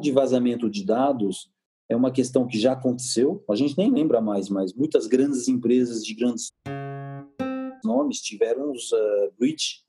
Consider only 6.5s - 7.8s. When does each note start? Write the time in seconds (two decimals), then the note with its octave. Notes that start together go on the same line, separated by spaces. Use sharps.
6.66 C#3
7.39 C4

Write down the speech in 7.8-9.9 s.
nomes tiveram os uh, breach